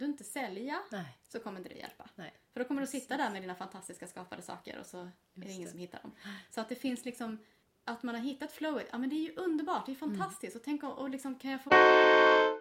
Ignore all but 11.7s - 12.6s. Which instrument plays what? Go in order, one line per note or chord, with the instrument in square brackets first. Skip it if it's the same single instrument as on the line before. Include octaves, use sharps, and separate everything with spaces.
[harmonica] D#4 A4 C5 [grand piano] F#4